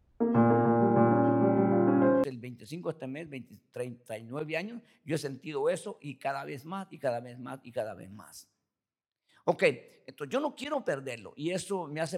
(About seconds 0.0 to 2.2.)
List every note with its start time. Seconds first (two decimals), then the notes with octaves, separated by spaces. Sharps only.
0.20 A#3
0.35 A#2
0.50 A#3
0.65 A#2
0.80 G3
0.96 A#2
1.11 C#4
1.27 C#4
1.41 G3
1.57 G3
1.72 F4
1.87 C#4
2.02 C5